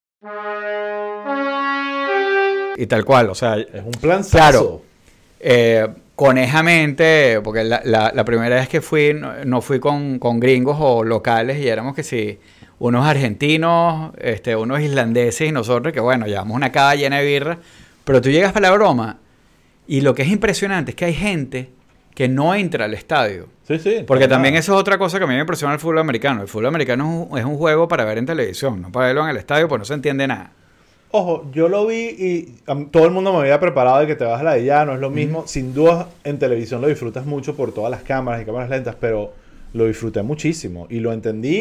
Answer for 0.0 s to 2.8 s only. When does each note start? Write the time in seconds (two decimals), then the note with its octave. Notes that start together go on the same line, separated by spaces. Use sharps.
0.24 G#3
1.25 C#4
2.07 G4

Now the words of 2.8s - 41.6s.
Y tal cual, o sea, Es un plan Claro. eh, conejamente, porque la, la- la primera vez que fui, no, no fui con, con gringos o locales y éramos que sí, unos argentinos, este, unos islandeses y nosotros, que bueno, llevamos una cava llena de birra, pero tú llegas para la broma y lo que es impresionante es que hay gente que no entra al estadio. Sí, sí. Porque también nada. eso es otra cosa que a mí me impresiona el fútbol americano. El fútbol americano es un, juego para ver en televisión, no para verlo en el estadio, pues no se entiende nada. Ojo, yo lo vi y todo el mundo me había preparado de que te vas a la de ya, no es lo mismo. Sin duda, en televisión lo disfrutas mucho por todas las cámaras y cámaras lentas, pero lo disfruté muchísimo y lo entendí.